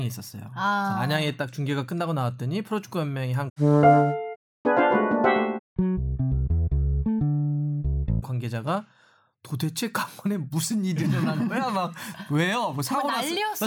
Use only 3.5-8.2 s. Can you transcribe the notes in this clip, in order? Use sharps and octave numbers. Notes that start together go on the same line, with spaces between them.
D3
A4 F5
B3 D4 G#4 B4 G#5
D4 F4 C5 F5
G#3 A3 F#4 B4
A#3 D4
F#4 G4 C5 E5 F#5
A3
F#3
C2
C3
C2
E2
C#2
A3
D3
C#2
A1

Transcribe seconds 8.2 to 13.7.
관계자가 도대체 강원에 무슨 일이 일어난 거야? 막 왜요? 뭐 사고 뭐 났어. 난리였어요.